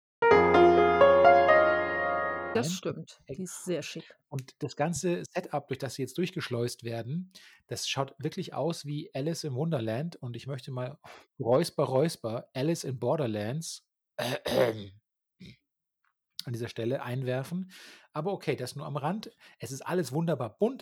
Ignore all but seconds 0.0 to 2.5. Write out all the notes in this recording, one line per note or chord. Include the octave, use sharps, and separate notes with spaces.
A#4
F2 F3 G#4
F4
G#4
C#5
F5
D#5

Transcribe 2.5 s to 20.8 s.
Das stimmt. Die ist sehr schick. Und das ganze Setup, durch das sie jetzt durchgeschleust werden, das schaut wirklich aus wie Alice im Wonderland. Und ich möchte mal Räusper, Räusper, Alice in Borderlands. Äh, äh, an dieser Stelle einwerfen. Aber okay, das nur am Rand. Es ist alles wunderbar bunt.